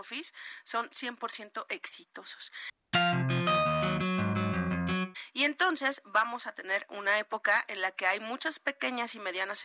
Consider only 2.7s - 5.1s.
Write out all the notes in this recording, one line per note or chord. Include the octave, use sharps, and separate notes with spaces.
F3 F5
C3
F3
D#2 D#5
D#2
F#3
F#3
G#2
F#3
F2
F2
F#3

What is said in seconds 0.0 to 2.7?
office son 100% exitosos.